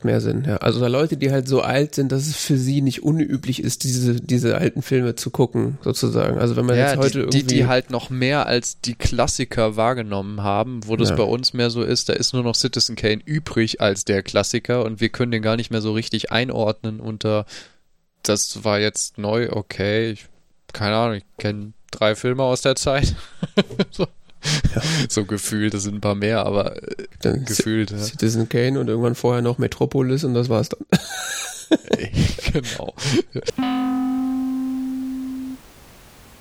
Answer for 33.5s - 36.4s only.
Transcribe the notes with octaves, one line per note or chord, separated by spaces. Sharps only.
C4 F#5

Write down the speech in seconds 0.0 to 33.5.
mehr Sinn. Ja. Also da Leute, die halt so alt sind, dass es für sie nicht unüblich ist, diese, diese alten Filme zu gucken, sozusagen. Also wenn man ja, jetzt heute die, irgendwie... Die, die halt noch mehr als die Klassiker wahrgenommen haben, wo das ja. bei uns mehr so ist, da ist nur noch Citizen Kane übrig als der Klassiker und wir können den gar nicht mehr so richtig einordnen unter, das war jetzt neu, okay, ich, keine Ahnung, ich kenne drei Filme aus der Zeit. so. Ja. So gefühlt, das sind ein paar mehr, aber äh, dann gefühlt. Ja. Citizen Kane und irgendwann vorher noch Metropolis und das war's dann. genau.